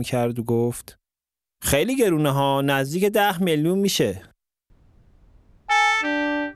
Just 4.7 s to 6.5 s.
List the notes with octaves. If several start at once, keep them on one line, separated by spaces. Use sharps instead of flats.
A4 G#5
D4 G4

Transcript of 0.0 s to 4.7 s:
می‌کرد و گفت خیلی گرونه ها نزدیک ده میلیون میشه.